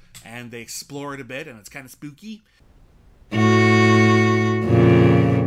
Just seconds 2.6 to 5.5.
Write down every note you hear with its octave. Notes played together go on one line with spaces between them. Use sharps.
A2 F#4
F2 A#2 C#3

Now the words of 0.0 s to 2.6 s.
and they explore it a bit, and it's kind of spooky.